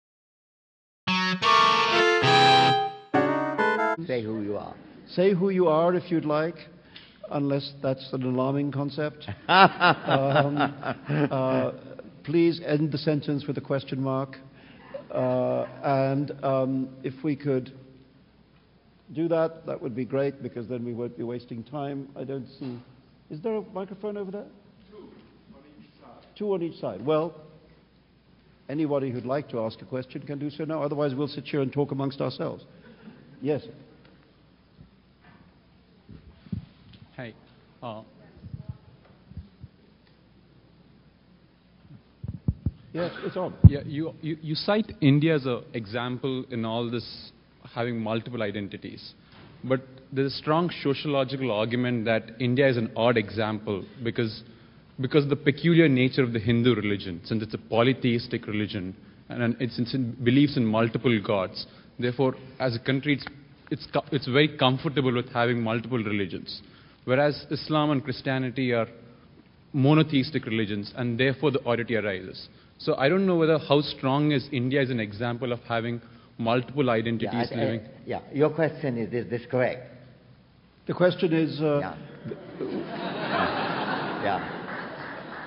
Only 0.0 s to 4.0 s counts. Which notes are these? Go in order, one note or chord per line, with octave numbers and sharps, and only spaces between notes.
F#3
A3 A#4 C#6 D6
F4 A4
C3 E3 G#4 G5
C#3 D4 F#4 C#5
D#4
G#3 A3 B4 A5 C6
E4 A4 F5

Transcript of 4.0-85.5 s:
And say who you are. Say who you are if you'd like, unless that's an alarming concept. um, uh, please end the sentence with a question mark. Uh, and um, if we could do that, that would be great because then we won't be wasting time. I don't see. Is there a microphone over there? Two on each side. Two on each side. Well, anybody who'd like to ask a question can do so now. Otherwise, we'll sit here and talk amongst ourselves. Yes. Hi. Uh, Yes, it's on. yeah, you, you, you cite India as an example in all this having multiple identities. But there's a strong sociological argument that India is an odd example because, because the peculiar nature of the Hindu religion, since it's a polytheistic religion and it's, it's in, believes in multiple gods. Therefore, as a country, it's, it's, it's very comfortable with having multiple religions. Whereas Islam and Christianity are monotheistic religions, and therefore the oddity arises. So I don't know whether how strong is India as an example of having multiple identities Yeah, I- I- living. yeah, your question is, is this correct? The question is, uh, Yeah. yeah.